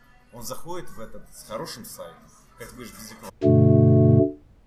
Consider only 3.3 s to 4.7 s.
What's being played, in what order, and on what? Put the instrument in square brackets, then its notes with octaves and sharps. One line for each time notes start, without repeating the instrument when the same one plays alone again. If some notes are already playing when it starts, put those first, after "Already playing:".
[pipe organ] G2 B2 D3 A3